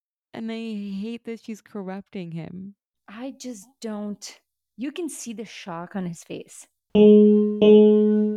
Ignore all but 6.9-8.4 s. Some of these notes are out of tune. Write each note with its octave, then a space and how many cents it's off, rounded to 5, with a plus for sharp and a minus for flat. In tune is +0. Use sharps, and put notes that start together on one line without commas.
G#3 +20
G#3 +35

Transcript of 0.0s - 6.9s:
And I hate that she's corrupting him. I just don't. You can see the shock on his face